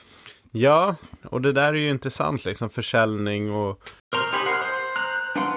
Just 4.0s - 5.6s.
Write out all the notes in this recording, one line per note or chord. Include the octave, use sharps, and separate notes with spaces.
A#4 C5 A#5 C6
D#4 G4 C5 G#5 B5
A#4 F#5 C6
C5
C5 A#5 F#6
D4 B4 F5 F#5 C6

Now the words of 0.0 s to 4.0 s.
Ja, och det där är ju intressant liksom. Försäljning och,